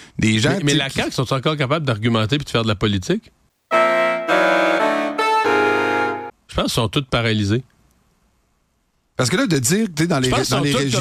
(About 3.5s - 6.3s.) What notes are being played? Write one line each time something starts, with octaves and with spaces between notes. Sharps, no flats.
F3 A#3 C4 E5
E3 F#3 D#4 E4 D5 F5
D3 A3 D#4
A4
G#2 C3 F4 G#4 A#4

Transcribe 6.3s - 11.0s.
Je pense qu'ils sont tous paralysés. Parce que là, de dire, tu sais, dans les, dans les régions...